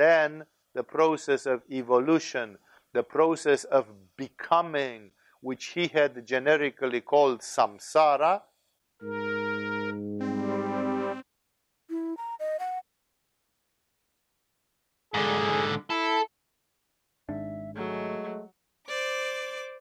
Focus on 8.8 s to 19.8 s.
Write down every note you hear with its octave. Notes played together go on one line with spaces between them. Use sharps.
G#2 A#4
G3 C4
E4
A#5
D#5
F#5
G#2 D3 G#4
E4 A4
G#1 G#2 D4 E5
F#3 G#3 A3
C5 D5 D6